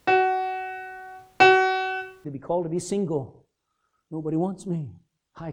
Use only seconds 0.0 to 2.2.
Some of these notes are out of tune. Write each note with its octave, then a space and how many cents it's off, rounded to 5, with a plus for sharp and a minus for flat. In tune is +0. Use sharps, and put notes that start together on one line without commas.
F#4 +20
F#4 +30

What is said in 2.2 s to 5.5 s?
to be called to be single. Nobody wants me. High